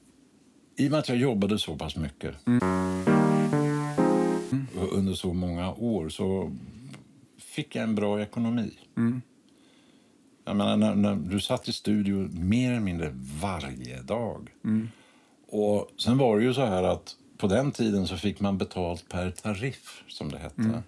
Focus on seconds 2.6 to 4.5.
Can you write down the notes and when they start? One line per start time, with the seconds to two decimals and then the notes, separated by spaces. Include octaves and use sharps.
2.62 F#2
3.07 D#3 G3 A#3
3.53 D3
3.98 F3 G#3 C4 D#4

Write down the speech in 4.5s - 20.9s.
och under så många år så fick jag en bra ekonomi. Jag menar, när, när du satt i studio mer eller mindre varje dag. Och sen var det ju så här att på den tiden så fick man betalt per tariff, som det hette.